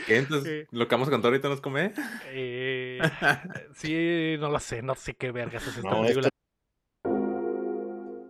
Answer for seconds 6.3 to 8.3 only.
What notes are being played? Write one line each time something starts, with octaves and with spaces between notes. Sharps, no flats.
G#3 C4 F4 F#4 A#4